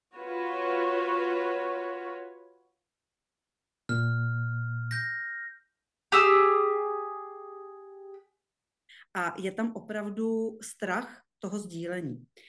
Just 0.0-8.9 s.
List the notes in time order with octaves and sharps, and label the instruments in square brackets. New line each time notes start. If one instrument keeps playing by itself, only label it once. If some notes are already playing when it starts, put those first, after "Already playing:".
[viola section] F4 F#4 B4 C#5
[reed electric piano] A#2 [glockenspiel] F6
[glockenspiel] G6 A#6
[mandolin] G4 G#4 E6